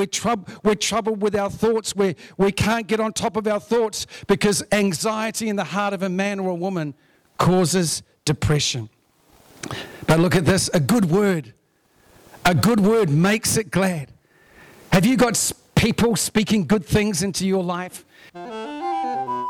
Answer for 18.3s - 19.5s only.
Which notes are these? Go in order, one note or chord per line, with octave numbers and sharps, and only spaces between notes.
F3
B3
A3
D4
F4 G5
E4
B3
C3
B2 B5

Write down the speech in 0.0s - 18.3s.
We're, we're troubled with our thoughts. we we can't get on top of our thoughts because anxiety in the heart of a man or a woman causes depression. But look at this a good word. A good word makes it glad. Have you got people speaking good things into your life?